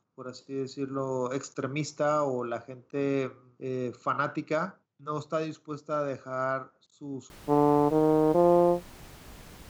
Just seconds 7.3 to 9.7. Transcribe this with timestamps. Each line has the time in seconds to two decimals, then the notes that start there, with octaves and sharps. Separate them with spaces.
7.48 D3
7.91 D#3
8.34 F3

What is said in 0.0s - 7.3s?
por así decirlo, extremista o la gente eh, fanática no está dispuesta a dejar sus